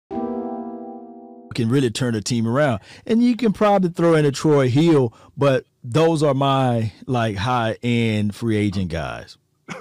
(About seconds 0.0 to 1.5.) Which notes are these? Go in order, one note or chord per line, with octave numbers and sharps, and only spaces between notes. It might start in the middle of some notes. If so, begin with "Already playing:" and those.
A#3 B3 E4 G4